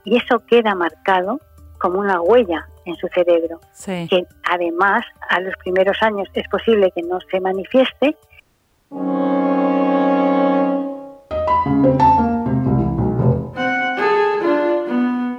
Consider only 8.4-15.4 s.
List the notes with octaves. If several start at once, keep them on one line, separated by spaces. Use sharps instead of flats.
D#3 F#3 C4 C#4
D#5
B5
C#3
C4
A5
A#3
C3
C2
E3
B1
F1
C4 F#5
G#4 A4
D4 F4
B3